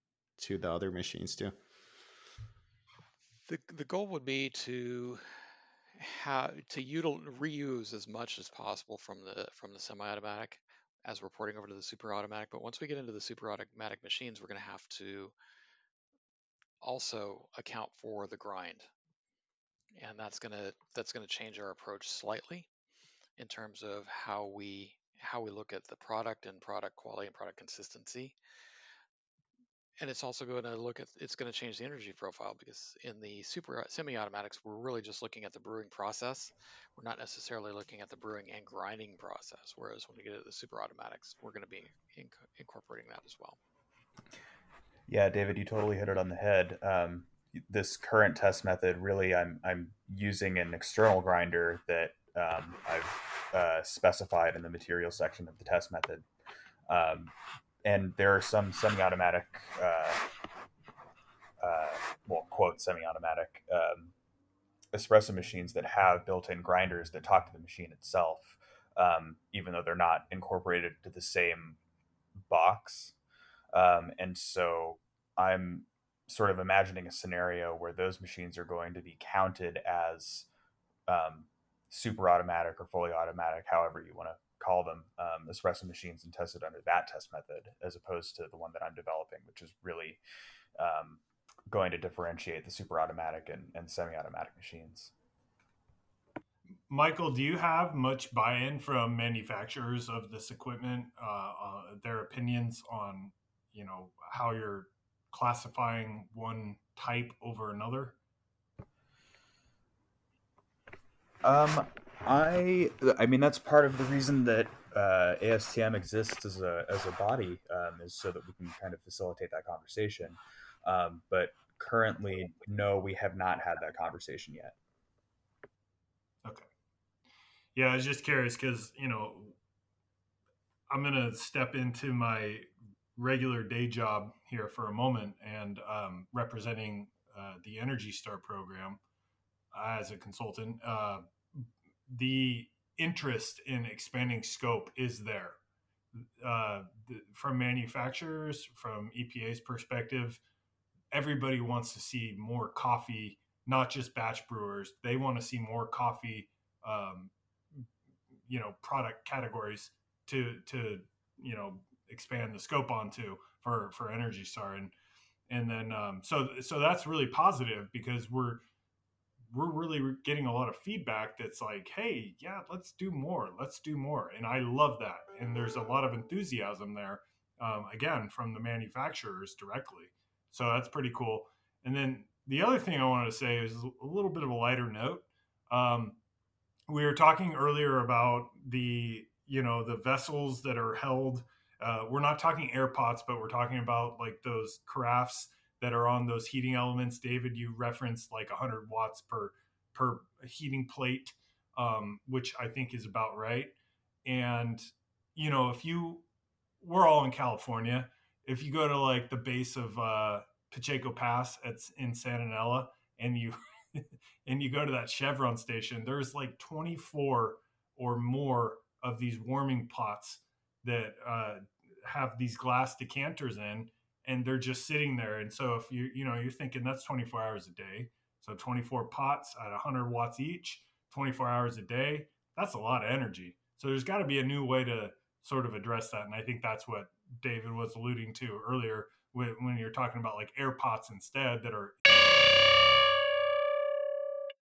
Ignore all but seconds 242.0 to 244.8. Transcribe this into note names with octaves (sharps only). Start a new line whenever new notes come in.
C#5 D5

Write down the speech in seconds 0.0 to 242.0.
to the other machines too? The the goal would be to to util, reuse as much as possible from the from the semi-automatic as we're porting over to the super automatic. But once we get into the super automatic machines, we're going to have to also account for the grind, and that's going to that's going to change our approach slightly in terms of how we how we look at the product and product quality and product consistency and it's also going to look at it's going to change the energy profile because in the super semi-automatics we're really just looking at the brewing process. We're not necessarily looking at the brewing and grinding process whereas when we get to the super automatics we're going to be inc- incorporating that as well. Yeah david you totally hit it on the head. Um, this current test method really i'm i'm using an external grinder that um, I've uh, specified in the material section of the test method. Um, and there are some semi-automatic, uh, uh, well, quote semi-automatic um, espresso machines that have built-in grinders that talk to the machine itself, um, even though they're not incorporated to the same box. Um, and so I'm sort of imagining a scenario where those machines are going to be counted as um, super automatic or fully automatic, however you want to call them, um, espresso machines, and tested under that test method, as opposed to the one that I'm developing, which is really um, going to differentiate the super automatic and, and semi automatic machines. Michael, do you have much buy-in from manufacturers of this equipment? Uh, uh, their opinions on, you know, how you're classifying one type over another? Um, I I mean that's part of the reason that uh, ASTM exists as a as a body um, is so that we can kind of facilitate that conversation. Um, but currently, no, we have not had that conversation yet. Okay. Yeah, I was just curious because you know I'm gonna step into my regular day job here for a moment and um, representing uh, the Energy Star program as a consultant. Uh, the interest in expanding scope is there uh, the, from manufacturers, from EPA's perspective. Everybody wants to see more coffee, not just batch brewers. They want to see more coffee, um, you know, product categories to to you know expand the scope onto for for Energy Star and and then um, so so that's really positive because we're we're really getting a lot of feedback that's like hey yeah let's do more let's do more. And i love that. And there's a lot of enthusiasm there um, again from the manufacturers directly. So that's pretty cool. And then the other thing i wanted to say is a little bit of a lighter note. Um, we were talking earlier about the you know the vessels that are held uh, we're not talking airpods, but we're talking about like those carafes that are on those heating elements. David, you referenced like 100 watts per per heating plate, um, which I think is about right. And you know, if you we're all in California, if you go to like the base of uh, Pacheco Pass at in Santa and you and you go to that Chevron station, there's like 24 or more of these warming pots that uh, have these glass decanters in and they're just sitting there. And so if you you know you're thinking that's 24 hours a day, so 24 pots at 100 watts each, 24 hours a day, that's a lot of energy. So there's got to be a new way to sort of address that, and I think that's what David was alluding to earlier when you're talking about like air pots instead that are